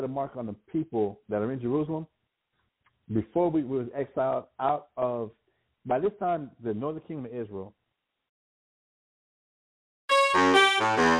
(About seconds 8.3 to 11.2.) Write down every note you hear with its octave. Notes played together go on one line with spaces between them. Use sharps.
C#5
F#2
G4
A2
E2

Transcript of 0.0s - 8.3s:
a mark on the people that are in Jerusalem before we was exiled out of. By this time, the northern kingdom of Israel